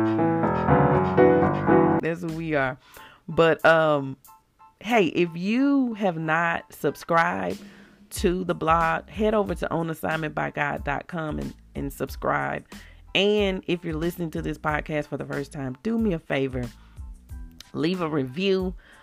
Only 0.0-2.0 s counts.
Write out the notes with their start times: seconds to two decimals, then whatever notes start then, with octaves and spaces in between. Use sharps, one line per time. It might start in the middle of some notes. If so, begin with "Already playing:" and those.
Already playing: A2
0.18 E3 B3
0.43 E1
0.68 D2 C#3 F#3 B3
0.93 F#2
1.17 E3 B3 D4 F#4
1.42 G1
1.67 G2 E3 B3 F#4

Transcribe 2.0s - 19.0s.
That's who we are. But um hey, if you have not subscribed to the blog, head over to onassignmentbygod.com and, and subscribe. And if you're listening to this podcast for the first time, do me a favor. Leave a review